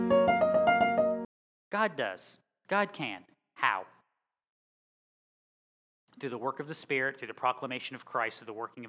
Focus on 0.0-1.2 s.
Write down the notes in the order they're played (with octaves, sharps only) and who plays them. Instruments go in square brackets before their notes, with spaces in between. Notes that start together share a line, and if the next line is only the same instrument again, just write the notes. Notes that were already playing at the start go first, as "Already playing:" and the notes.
Already playing: [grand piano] F#3 A#3
[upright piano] C#5
F5
D#5
D#5
F5
F5
D#5